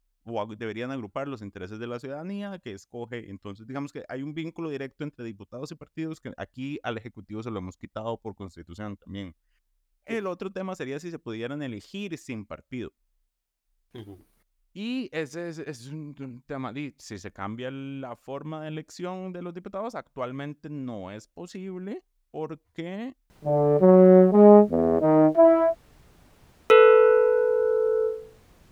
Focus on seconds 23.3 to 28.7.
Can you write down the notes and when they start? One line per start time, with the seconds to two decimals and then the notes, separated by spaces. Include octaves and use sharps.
23.45 D3
23.80 F#3
24.33 G#3
24.70 E2
25.00 D#3
25.36 E4
26.70 A4 B4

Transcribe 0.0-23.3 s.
o deberían agrupar los intereses de la ciudadanía que escoge. Entonces, digamos que hay un vínculo directo entre diputados y partidos que aquí al Ejecutivo se lo hemos quitado por constitución también. El otro tema sería si se pudieran elegir sin partido. Y ese es, es un, un tema, di, si se cambia la forma de elección de los diputados, actualmente no es posible porque...